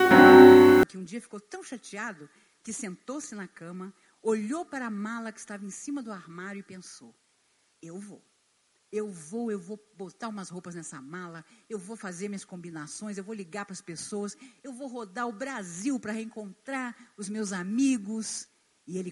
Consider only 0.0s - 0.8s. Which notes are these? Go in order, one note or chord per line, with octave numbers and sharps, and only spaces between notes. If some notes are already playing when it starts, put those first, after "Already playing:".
Already playing: F#4
G2 F#3 C4